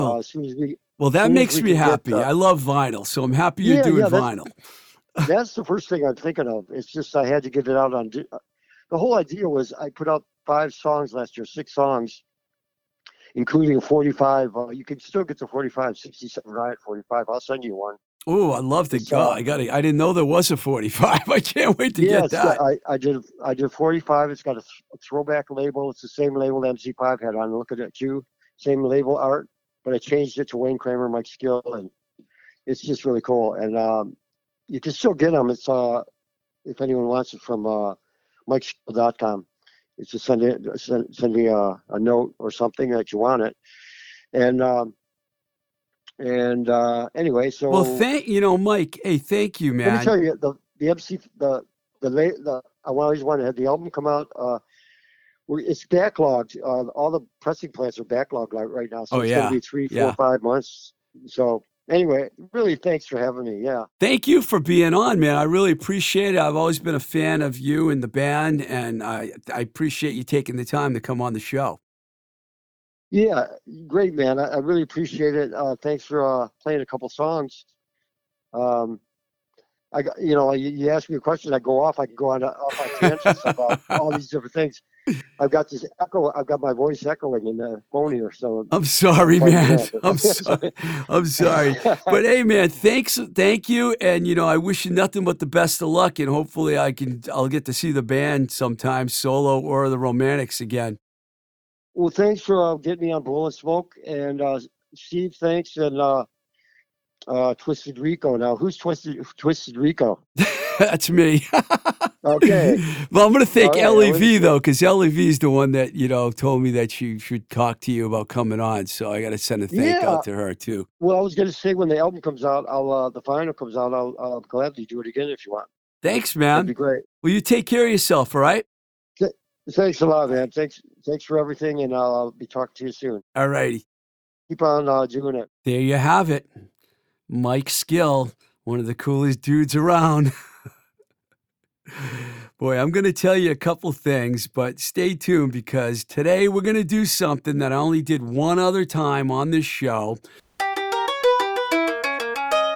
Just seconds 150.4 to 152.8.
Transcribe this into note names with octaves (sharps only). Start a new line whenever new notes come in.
G4
G4
A#4
C#5
B4
G4
B4
E4
A#3
C#4
A#3
C#4
D#5